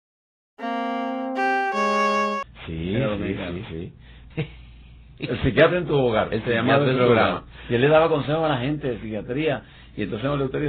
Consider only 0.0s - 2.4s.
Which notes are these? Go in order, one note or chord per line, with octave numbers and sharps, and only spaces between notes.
A#3 C4
G4
G#3 C#5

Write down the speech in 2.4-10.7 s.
Sí, era dominicano. sí, sí. El psiquiatra en tu hogar, él se llamaba el programa. Y él le daba consejos a la gente de psiquiatría. Y entonces el Eleuterio